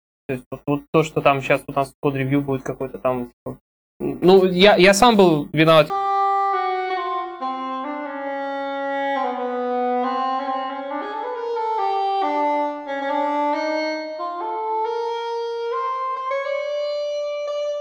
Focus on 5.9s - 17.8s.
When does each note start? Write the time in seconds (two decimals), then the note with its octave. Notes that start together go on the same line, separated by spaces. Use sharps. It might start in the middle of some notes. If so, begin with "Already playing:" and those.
Already playing: G4
6.53 F#4
6.90 F#4
6.98 F4
7.41 C4
7.84 D4
8.06 C#4
9.16 C4
9.23 B3
9.38 B3
10.04 C4
10.39 C#4
10.47 C4
10.70 C#4
10.91 D4
11.02 G#4
11.13 A4
11.24 B4
11.35 A#4
11.57 A4
11.78 G4
12.22 D4
12.87 C#4
13.01 C#4
13.10 D4
13.54 D#4
14.19 F4
14.41 A4
14.85 A#4
15.72 C5
16.16 C5
16.30 C#5
16.45 D5
17.47 D5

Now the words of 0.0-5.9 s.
То есть вот, вот то, что там сейчас у нас код-ревью будет какой-то там... Типа, ну, я, я сам был виноват.